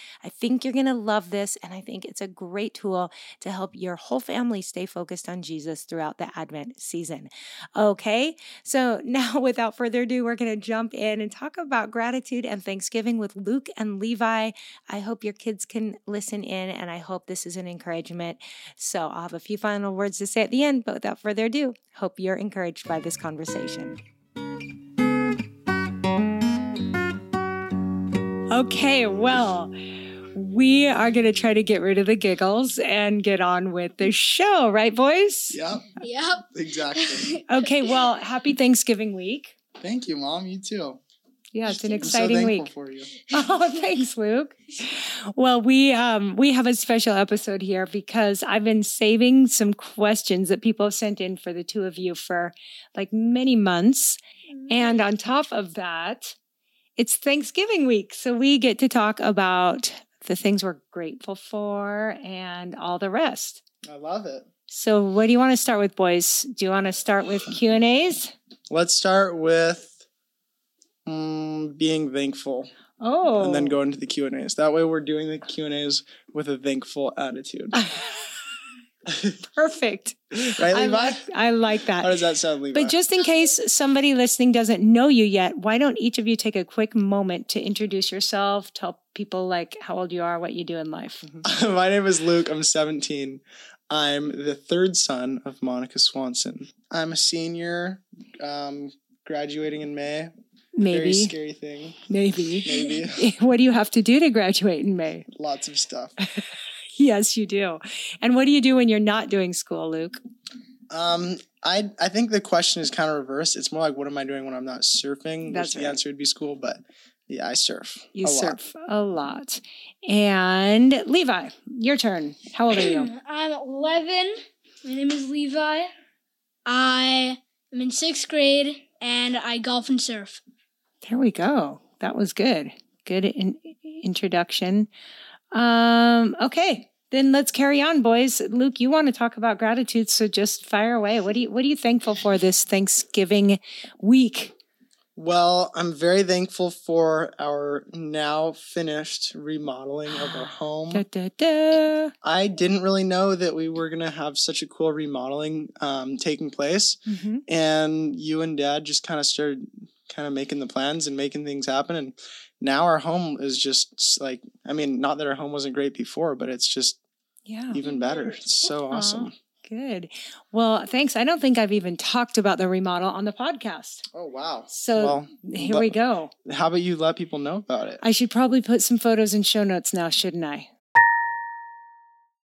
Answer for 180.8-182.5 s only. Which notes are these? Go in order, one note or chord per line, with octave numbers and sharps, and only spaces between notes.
A#5 A6 A#6